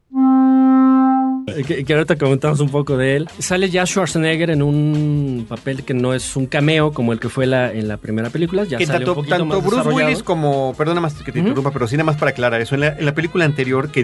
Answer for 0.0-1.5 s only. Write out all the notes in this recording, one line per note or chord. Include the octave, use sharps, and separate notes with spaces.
C4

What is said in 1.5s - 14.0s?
Eh, Que, que ahorita comentamos un poco de él. Sale ya Schwarzenegger en un papel que no es un cameo como el que fue la, en la primera película. Ya que sale tanto, un poquito tanto más Bruce. Willis como, perdona más que te Ujú. interrumpa, pero sí nada más para aclarar eso, en la, en la película anterior que